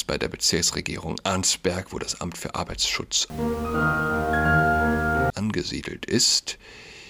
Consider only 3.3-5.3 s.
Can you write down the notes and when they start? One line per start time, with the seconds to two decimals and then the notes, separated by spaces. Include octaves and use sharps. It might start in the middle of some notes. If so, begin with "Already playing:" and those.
Already playing: D#2
3.38 A#3
3.65 D#6
3.74 D#3 F6
4.10 D#2
4.33 G#6
4.45 D#2 F6
4.80 A#3
5.15 C3